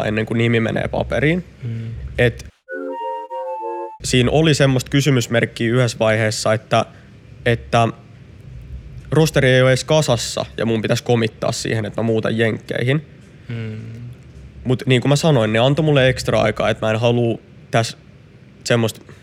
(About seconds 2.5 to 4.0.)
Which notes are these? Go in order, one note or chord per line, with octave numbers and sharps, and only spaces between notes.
C#4 F#4 A4 C5 F#6
F6
A#5
D#4 A4 C5
F#4 C5 A#5
A5
F4 A#4 C#5